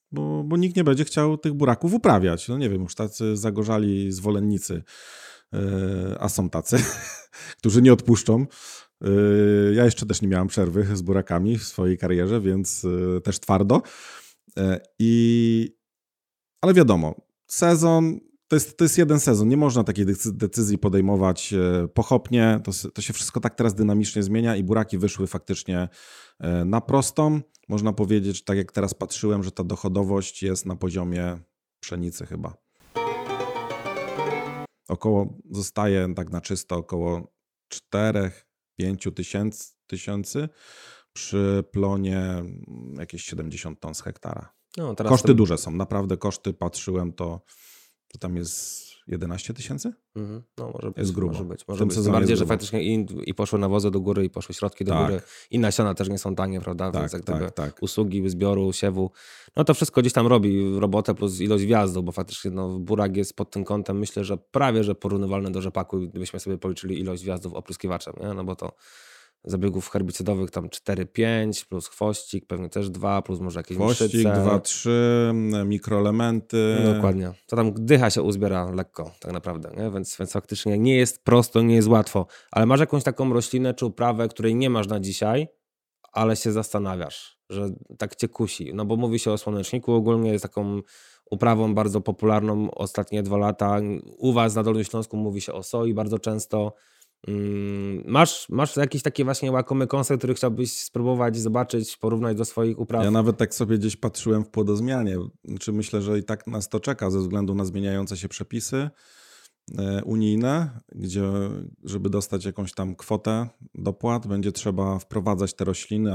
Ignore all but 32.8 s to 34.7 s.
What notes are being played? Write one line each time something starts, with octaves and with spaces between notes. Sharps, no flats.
A#2 A#4
G#4
B3
A#2 G4
B3 B4
A#2 A#4
A#2 C#5
G3 D5
C#5
G3
C5
D3 A#4
G#4
B3 A4
D3